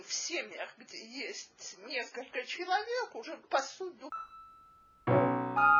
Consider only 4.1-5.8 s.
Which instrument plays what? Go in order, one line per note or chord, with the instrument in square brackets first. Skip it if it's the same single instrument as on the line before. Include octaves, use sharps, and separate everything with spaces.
[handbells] E6
[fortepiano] B1 C#4
[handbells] G#5 D#6 F6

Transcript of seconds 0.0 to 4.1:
в семьях, где есть несколько человек, уже посуду